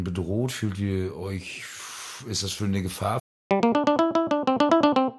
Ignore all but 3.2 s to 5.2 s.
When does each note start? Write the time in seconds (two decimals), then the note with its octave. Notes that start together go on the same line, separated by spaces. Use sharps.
3.51 G3
3.63 A#3
3.75 D4
3.87 D4
3.99 E4
4.15 E4
4.31 D4
4.47 C4
4.60 D4
4.72 E4
4.83 D4
4.96 C4